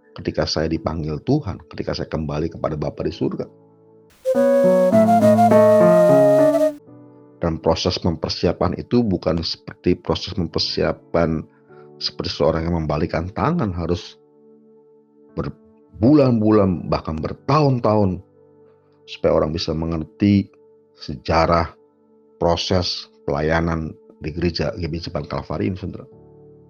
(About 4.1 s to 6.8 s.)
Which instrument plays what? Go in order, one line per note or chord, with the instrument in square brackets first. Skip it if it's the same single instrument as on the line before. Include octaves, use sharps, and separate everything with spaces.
[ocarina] C5
[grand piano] B3 [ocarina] C#5
[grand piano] F#3
[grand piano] A2 [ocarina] E5
[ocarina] F5
[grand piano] A2 [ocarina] D#5
[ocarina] F5
[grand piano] A3 [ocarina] D#5
[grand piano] F3
C#3
D4
[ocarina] E5
D#5